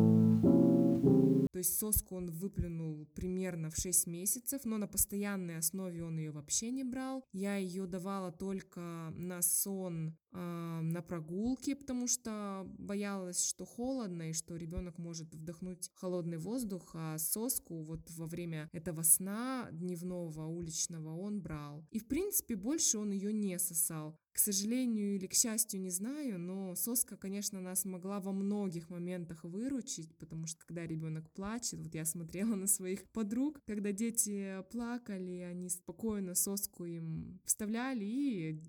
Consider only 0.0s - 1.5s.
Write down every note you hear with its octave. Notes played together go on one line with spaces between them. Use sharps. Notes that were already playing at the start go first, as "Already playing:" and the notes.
Already playing: A2 E3 A3
C3 F3 A#3 C#4 E4
C#3 E3 G3 C4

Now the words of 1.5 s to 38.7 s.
То есть соску он выплюнул примерно в 6 месяцев, но на постоянной основе он ее вообще не брал. Я ее давала только на сон, э, на прогулке, потому что боялась, что холодно и что ребенок может вдохнуть холодный воздух, а соску вот во время этого сна дневного уличного он брал. И в принципе больше он ее не сосал. К сожалению или к счастью, не знаю, но соска, конечно, нас могла во многих моментах выручить, потому что когда ребенок плачет, вот я смотрела на своих подруг, когда дети плакали, они спокойно соску им вставляли, и